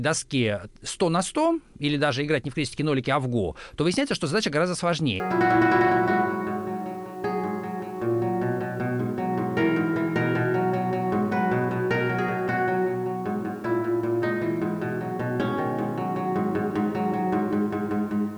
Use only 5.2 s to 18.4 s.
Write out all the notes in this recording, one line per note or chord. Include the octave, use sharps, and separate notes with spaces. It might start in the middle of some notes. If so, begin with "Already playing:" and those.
Already playing: F#3 G#4 A#4
A#2 E4
F#4
A#2 E4
F#4
A#2 E4
F#4
F#3 E4
G#2 F#4
F#3
G#2
F#3
F#3
F#3
F#3 G#4
G#2
F#3
F#3
A#2
F#3
B2
B2
B2
G#2
F#3
G#2
E3 A#4
G#2
E3
B2 A#4
B2
F#3
F#3
F#3
G#2
F#3 B4
B2
B2
B2 A#4
F#3
G#4
B2
B2 F#4
F#3
F#3
F#3
G#2
G#2
A#2 E4
A#2
A#2
G#2 D#4
E3
G#2
B2
F#3
B2
G#2 C#4
D#3
G#2
F#3
F#3
G#2
G#2
G#2
F#3
F#3
G#2
G#2
G#2
G#2
G#2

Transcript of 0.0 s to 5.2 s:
доске 100 на 100, или даже играть не в крестики нолики, а в Го, то выясняется, что задача гораздо сложнее.